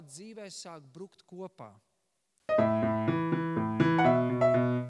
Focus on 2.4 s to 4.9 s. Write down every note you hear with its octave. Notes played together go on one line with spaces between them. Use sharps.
D#5
A2 E5
A2
E3
E3
A2
E3
F#5
B2 E5
B2
E5
B2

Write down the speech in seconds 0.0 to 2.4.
dzīvē sāk brukt kopā,